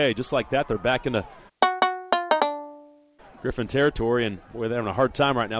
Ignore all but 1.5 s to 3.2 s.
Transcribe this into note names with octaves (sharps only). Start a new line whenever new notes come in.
F#4
F#4
F4
D#4
D4